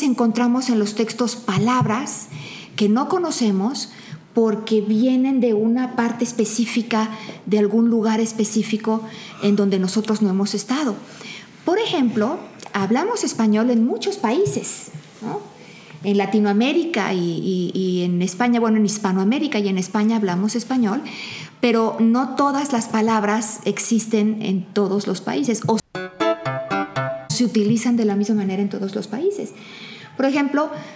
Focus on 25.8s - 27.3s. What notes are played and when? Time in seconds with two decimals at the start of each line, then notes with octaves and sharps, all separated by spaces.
25.95 F#3
26.20 A3 E4 A4
26.45 C3
26.71 G3 D4
26.96 C3